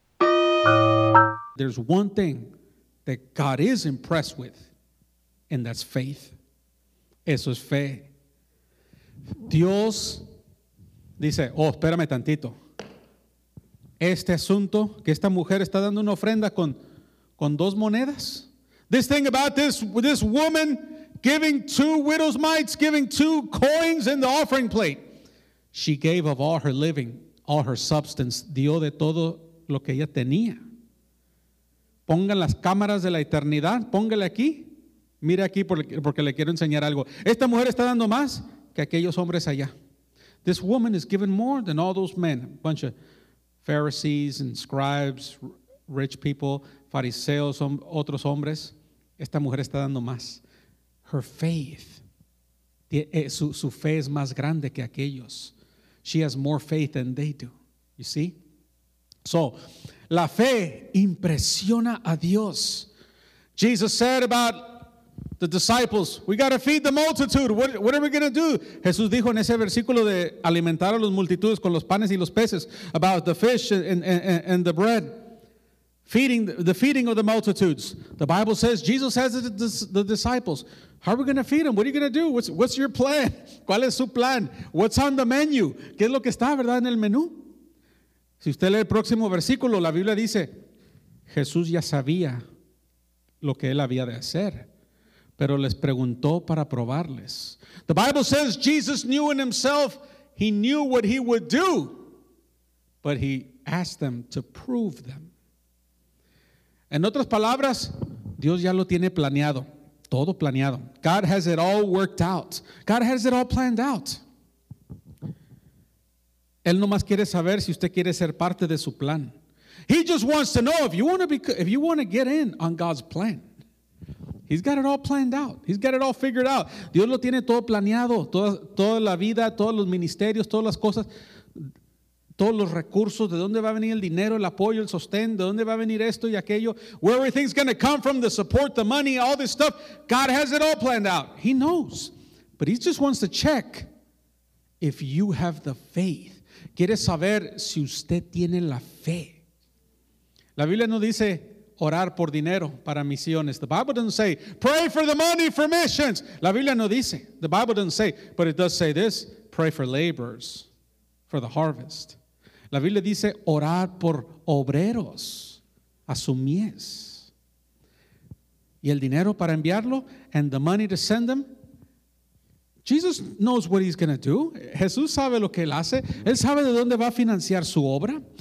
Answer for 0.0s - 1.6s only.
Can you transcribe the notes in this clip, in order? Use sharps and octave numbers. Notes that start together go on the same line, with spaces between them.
F4 D#5 D6
A2 D6 F6 F#6
A#5 E6 G6